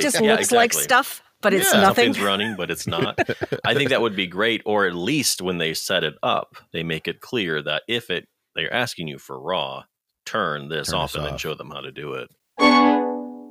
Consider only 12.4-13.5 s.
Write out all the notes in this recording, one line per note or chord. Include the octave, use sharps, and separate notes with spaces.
B3 D4 G#4 C#6